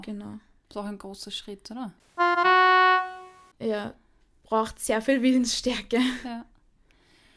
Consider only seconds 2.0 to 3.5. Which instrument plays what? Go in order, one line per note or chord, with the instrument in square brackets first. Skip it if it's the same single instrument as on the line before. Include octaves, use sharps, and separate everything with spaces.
[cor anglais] F4
F4
F#4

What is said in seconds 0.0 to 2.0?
Genau. Das ist auch ein großer Schritt, oder?